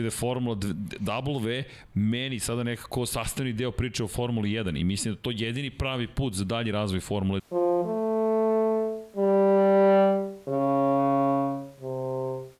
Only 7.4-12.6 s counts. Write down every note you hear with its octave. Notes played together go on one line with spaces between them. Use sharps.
F3
A3
G3
C#3
C3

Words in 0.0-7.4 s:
da je Formula W meni sada nekako sastavni deo priče o Formuli 1 i mislim da to jedini pravi put za dalji razvoj Formule